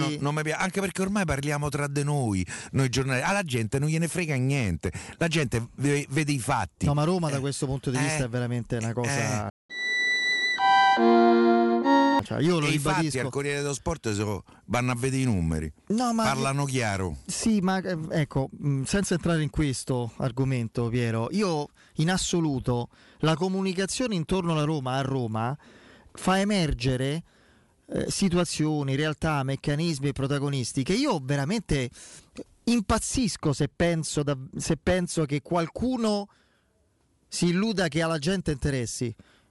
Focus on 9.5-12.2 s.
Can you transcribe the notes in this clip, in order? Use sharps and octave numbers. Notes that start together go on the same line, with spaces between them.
B6
G5 B5
A#3 F4
C#4 A#5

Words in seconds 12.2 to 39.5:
Eh, cioè, io lo e ribadisco. Infatti al Corriere dello Sport so, vanno a vedere i numeri. No, ma... Parlano chiaro. Sì, ma eh, ecco, senza entrare in questo argomento, Piero, io in assoluto la comunicazione intorno alla Roma a Roma fa emergere eh, situazioni, realtà, meccanismi e protagonisti che io veramente impazzisco se penso, da, se penso che qualcuno si illuda che alla gente interessi.